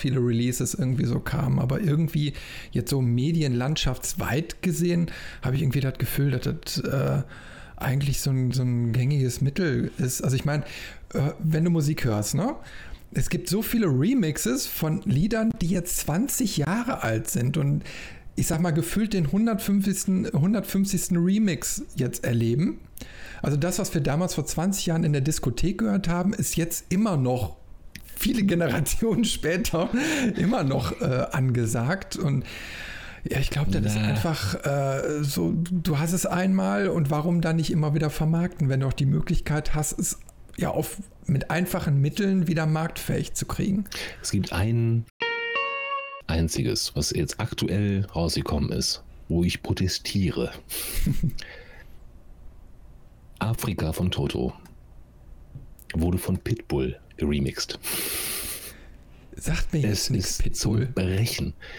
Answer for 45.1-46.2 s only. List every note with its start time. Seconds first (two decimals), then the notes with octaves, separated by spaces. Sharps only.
45.22 A#4
45.55 C#5